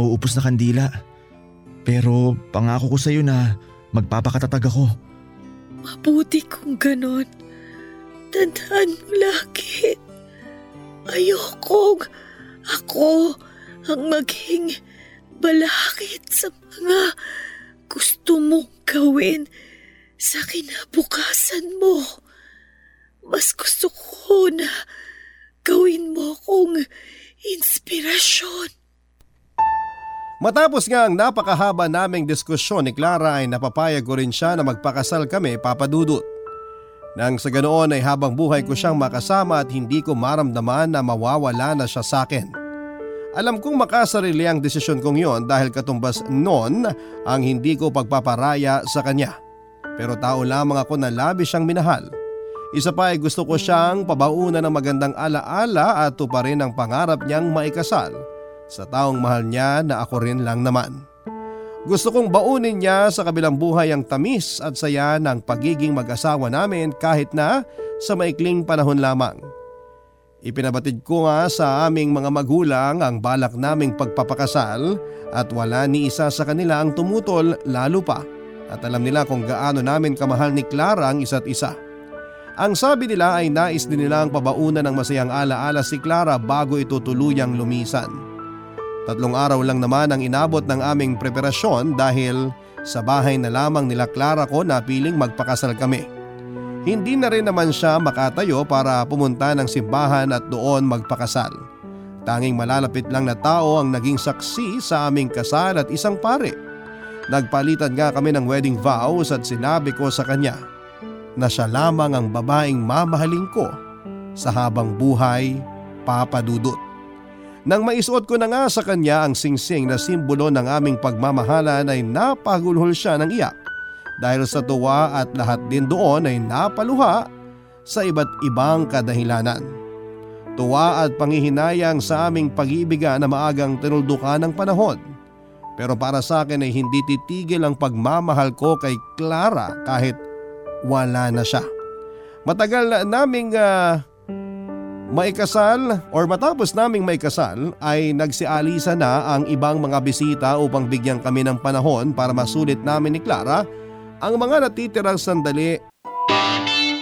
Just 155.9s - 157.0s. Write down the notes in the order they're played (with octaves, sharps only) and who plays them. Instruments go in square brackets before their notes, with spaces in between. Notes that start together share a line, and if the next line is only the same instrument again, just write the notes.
[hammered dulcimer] B4 F5
[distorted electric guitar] A2 [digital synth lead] D4 [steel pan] G4 D#5 D6
[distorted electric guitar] A4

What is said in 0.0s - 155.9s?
nauupos na kandila. Pero pangako ko sa iyo na magpapakatatag ako. Mabuti kung ganon. Tandaan mo lagi. Ayokong ako ang maging balakid sa mga gusto mong gawin sa kinabukasan mo. Mas gusto ko na gawin mo akong inspirasyon. Matapos nga ang napakahaba naming diskusyon ni Clara ay napapayag ko rin siya na magpakasal kami papadudot. Nang sa ganoon ay habang buhay ko siyang makasama at hindi ko maramdaman na mawawala na siya sa akin. Alam kong makasarili ang desisyon kong yon dahil katumbas noon ang hindi ko pagpaparaya sa kanya. Pero tao lamang ako na labis siyang minahal. Isa pa ay gusto ko siyang pabaunan ng magandang alaala at tuparin ang pangarap niyang maikasal sa taong mahal niya na ako rin lang naman. Gusto kong baunin niya sa kabilang buhay ang tamis at saya ng pagiging mag-asawa namin kahit na sa maikling panahon lamang. Ipinabatid ko nga sa aming mga magulang ang balak naming pagpapakasal at wala ni isa sa kanila ang tumutol lalo pa at alam nila kung gaano namin kamahal ni Clara ang isa't isa. Ang sabi nila ay nais din nilang pabaunan ng masayang alaala si Clara bago ito tuluyang lumisan. Tatlong araw lang naman ang inabot ng aming preparasyon dahil sa bahay na lamang nila Clara ko na piling magpakasal kami. Hindi na rin naman siya makatayo para pumunta ng simbahan at doon magpakasal. Tanging malalapit lang na tao ang naging saksi sa aming kasal at isang pare. Nagpalitan nga kami ng wedding vows at sinabi ko sa kanya na siya lamang ang babaeng mamahalin ko sa habang buhay, Papa Dudut. Nang maisuot ko na nga sa kanya ang singsing na simbolo ng aming pagmamahalan ay napagulhol siya ng iyak dahil sa tuwa at lahat din doon ay napaluha sa iba't ibang kadahilanan. Tuwa at pangihinayang sa aming pag-iibigan na maagang tinuldukan ng panahon. Pero para sa akin ay hindi titigil ang pagmamahal ko kay Clara kahit wala na siya. Matagal na naming uh, Maikasal or matapos naming maikasal ay nagsialisa na ang ibang mga bisita upang bigyan kami ng panahon para masulit namin ni Clara ang mga natitirang sandali